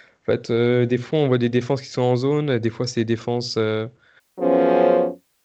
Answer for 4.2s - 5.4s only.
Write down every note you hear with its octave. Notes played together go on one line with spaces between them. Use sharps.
F#2 F3 B3 C#4 G#4 C5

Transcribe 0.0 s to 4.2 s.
fait, euh, des fois, on voit des défenses qui sont en zone, des fois, c'est des défenses euh,